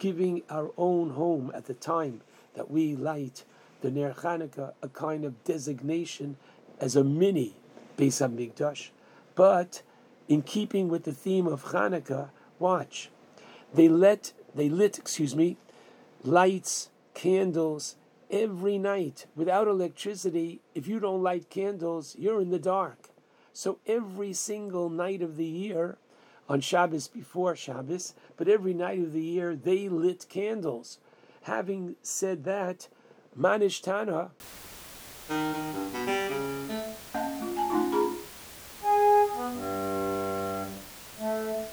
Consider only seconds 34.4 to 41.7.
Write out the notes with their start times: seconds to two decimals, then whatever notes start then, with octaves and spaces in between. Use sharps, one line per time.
35.29 D#3
35.53 D#3
35.73 G2
35.93 B2
36.07 G3
36.29 C#3
36.69 A3
37.14 A#3 C#4 D#5 F5 F#5 A5
37.39 A3 F4
37.57 G#5 A5
37.70 A3 C#4 D#4 F4
37.92 F4 G#4 A#5 B5
38.82 G#4
39.34 B3
39.50 G2
41.18 A3